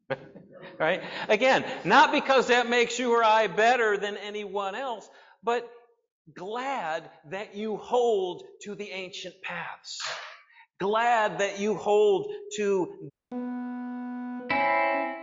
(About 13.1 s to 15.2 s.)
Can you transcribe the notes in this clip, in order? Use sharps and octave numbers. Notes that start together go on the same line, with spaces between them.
B3
C4 C#4 E4 G5 G#5 A#6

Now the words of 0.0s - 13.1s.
right? Again, not because that makes you or I better than anyone else, but glad that you hold to the ancient paths. Glad that you hold to